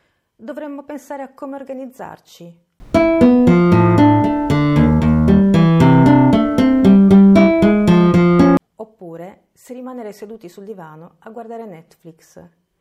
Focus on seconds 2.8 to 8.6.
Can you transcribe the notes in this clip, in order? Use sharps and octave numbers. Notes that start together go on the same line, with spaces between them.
E4
B3
F3
A2
D4
A3
D3
D#2
D#2
G3
E3
C3
D4
A3
C4
G3
G3
E4
G#3
F3
F3
C#4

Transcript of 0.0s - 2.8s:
dovremmo pensare a come organizzarci,